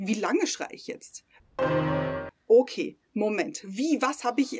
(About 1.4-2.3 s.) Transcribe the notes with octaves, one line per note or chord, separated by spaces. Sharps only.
F2 C3 D#3 C5
C#5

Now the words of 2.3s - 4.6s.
Okay, Moment. Wie? Was habe ich?